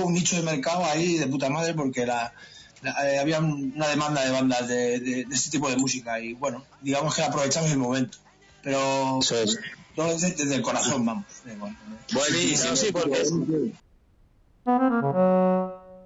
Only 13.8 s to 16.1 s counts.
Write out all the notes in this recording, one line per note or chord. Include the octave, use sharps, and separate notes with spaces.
B3
C4
A#3
C#3
F#3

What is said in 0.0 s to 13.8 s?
un nicho de mercado ahí de puta madre porque la, la- eh, había una demanda de bandas de, de- de este tipo de música y bueno, digamos que aprovechamos el momento. Pero todo desde, desde el corazón, vamos. de- bueno, Buenísimo. Sí, porque-